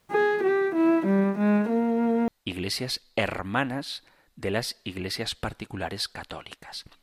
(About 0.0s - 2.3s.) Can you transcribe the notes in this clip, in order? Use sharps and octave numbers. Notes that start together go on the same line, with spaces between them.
G#4
G4
E4
G3
G#3
A#3